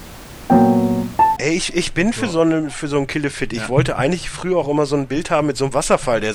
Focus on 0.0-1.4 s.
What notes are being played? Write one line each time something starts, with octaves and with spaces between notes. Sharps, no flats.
A#2 F#3 B3 G5
A5